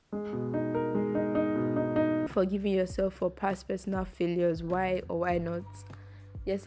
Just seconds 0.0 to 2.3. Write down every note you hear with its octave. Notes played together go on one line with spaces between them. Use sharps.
G#3
B2
D#4
A#4
G#3
D#4
D#4
B2
D#4
D#4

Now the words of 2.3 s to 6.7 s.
forgiven yourself for past personal failures? Why or why not? Yes,